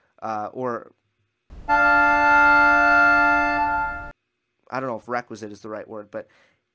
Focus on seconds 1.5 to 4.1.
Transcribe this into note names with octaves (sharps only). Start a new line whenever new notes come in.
D4 F5 A5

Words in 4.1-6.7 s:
I don't know if requisite is the right word, but